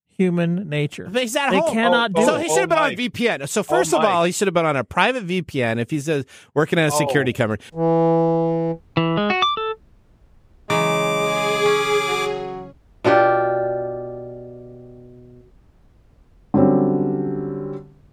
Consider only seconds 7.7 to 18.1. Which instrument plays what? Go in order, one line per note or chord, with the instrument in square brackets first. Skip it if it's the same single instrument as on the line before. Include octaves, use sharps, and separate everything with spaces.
[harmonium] E3
[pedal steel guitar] E3
G#3
F#4
D6
A4
[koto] C#3 E3 F#3 [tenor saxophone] G#3 [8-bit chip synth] D6
[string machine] G#4
[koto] C#4
[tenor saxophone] F#3
[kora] B2 D4 F4 G4
[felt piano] D3 F#3 G3 C4 C#4